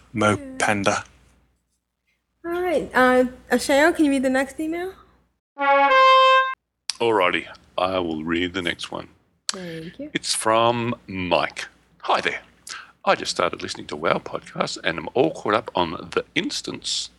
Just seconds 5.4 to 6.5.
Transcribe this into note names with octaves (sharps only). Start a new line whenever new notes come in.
C#4
C5